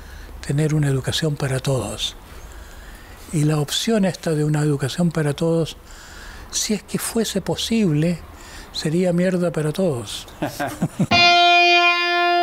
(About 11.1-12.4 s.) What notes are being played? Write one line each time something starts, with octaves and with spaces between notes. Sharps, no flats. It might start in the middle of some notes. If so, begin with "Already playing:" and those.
F4